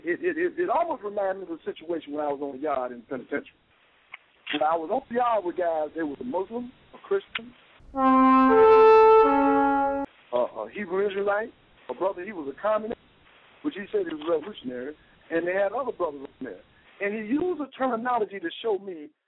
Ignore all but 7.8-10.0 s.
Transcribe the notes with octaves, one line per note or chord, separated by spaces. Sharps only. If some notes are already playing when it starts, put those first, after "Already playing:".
C4
A4
C#4